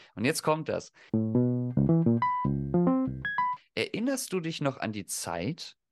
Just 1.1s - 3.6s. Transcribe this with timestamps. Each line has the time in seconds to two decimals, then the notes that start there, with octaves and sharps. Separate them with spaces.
1.14 A2
1.35 B2
1.77 C#2
1.89 E3
2.06 A#2
2.22 B5
2.44 C#2
2.74 F3
2.87 C4
3.07 C2
3.25 G#6
3.38 B5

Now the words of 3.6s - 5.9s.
Erinnerst du dich noch an die Zeit,